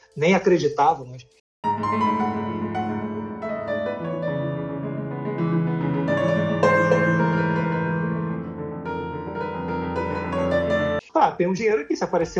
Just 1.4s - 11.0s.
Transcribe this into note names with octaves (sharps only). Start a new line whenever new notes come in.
G#2 A#5
G#2
C6
A3
B5
G#2
G#2 F#5
G#2
F3
G#2
A3 F#5
G#2
G#2
A3
G#2
A3 E5
D#5
G#2
D5
A3
B3 B4
E3 C#5
E3
D5
C#3
E3
C#3
C#3
G#3
G#3
B3
G#3
E3
E3
B3
C#3
C#3
G#2 D5
E3 C#5
D5
G#2
G#2
G#2 C5
E3
A3 C5
E3
G#2 A#4
G#2 A#4 B4
A3
B4
G#2 A#4
G#2 B4
E3
A3
A3
F2
D3
D3
F2
F2 A#4
D3
D3
G3
A#4
D3 B4
F2
F2 A#4
F2
G3 B4
D3 B4
F2
C#5
F2
D3 D5
A3 D5
D3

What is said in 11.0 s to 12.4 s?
ah, tem um dinheiro aqui, se aparecer